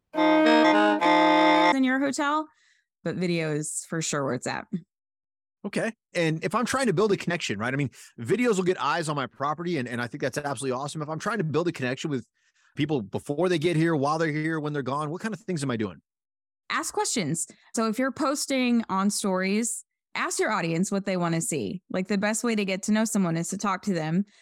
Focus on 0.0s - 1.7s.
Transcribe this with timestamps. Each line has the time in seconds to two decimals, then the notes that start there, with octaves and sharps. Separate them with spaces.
0.16 F3 D#4
0.45 A#3
0.64 F3
0.73 G#3
1.01 F3 D#4